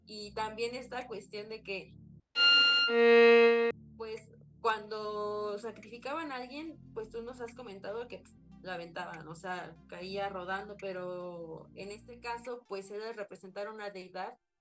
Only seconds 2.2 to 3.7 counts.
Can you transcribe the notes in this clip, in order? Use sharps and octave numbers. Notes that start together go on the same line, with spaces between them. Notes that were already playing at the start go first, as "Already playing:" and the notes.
F6
A#3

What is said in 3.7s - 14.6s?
pues, cuando sacrificaban a alguien, pues tú nos has comentado que la aventaban, o sea, caía rodando, pero en este caso, pues él representar una deidad